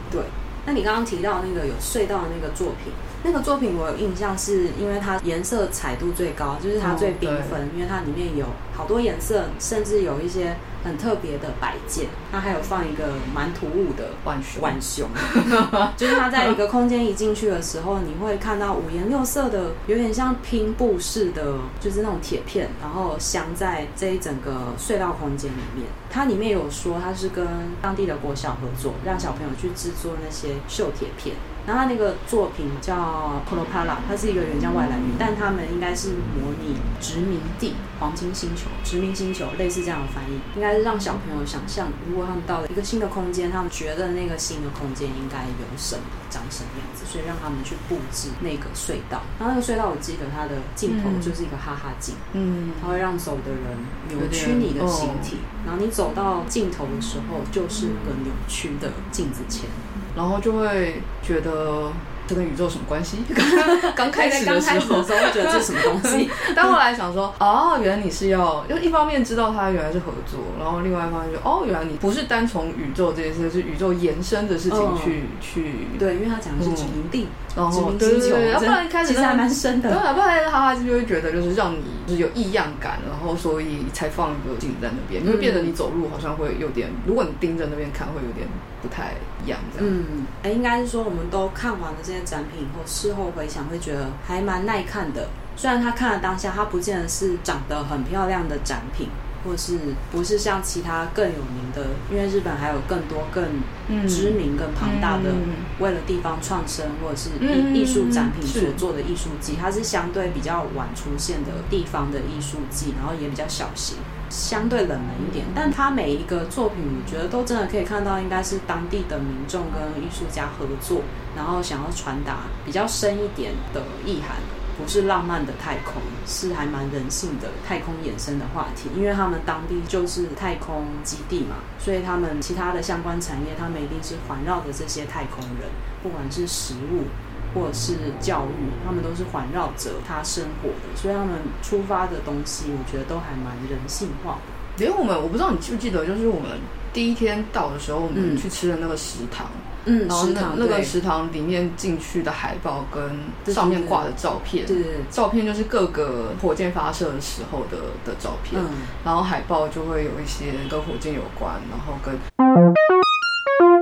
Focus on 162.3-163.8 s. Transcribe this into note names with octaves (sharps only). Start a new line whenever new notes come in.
C4
F3
D#5
F#4
D#6
F6
C#5
F4